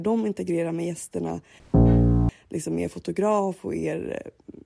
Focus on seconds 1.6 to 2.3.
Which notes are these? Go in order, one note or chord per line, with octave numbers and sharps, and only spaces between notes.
A#1